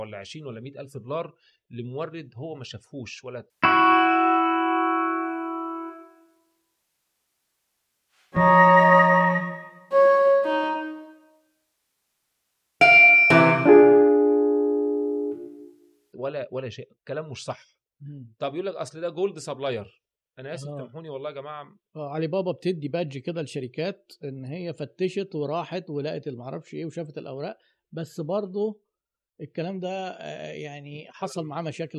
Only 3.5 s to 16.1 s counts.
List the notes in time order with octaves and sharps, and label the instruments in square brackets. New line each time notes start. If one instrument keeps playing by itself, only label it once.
[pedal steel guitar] E4 F#4
[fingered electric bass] F3 [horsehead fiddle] C#5 [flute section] D#5 A#5 D#6 [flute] A#6
[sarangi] C#5
D#4
[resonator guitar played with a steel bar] F5 [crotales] D7
[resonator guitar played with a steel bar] C3 E3
[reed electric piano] D4 F4 G#4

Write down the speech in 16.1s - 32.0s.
ولا ولا شيء. كلام مش صح. طب يقول لك أصل ده gold supplier أنا آسف آه. سامحوني والله يا جماعة. آه، علي بابا بتدي badge كده لشركات إن هي فتشت وراحت ولقت المعرفش إيه وشافت الأوراق. بس برضه الكلام ده آه، يعني حصل معاه مشاكل